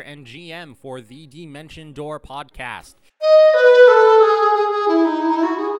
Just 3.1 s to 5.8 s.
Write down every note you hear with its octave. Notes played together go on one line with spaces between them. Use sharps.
D#5
B4
A4
G#4
G#4
G#4
E4
D#4
E4
D#4
E4
F#4
G#4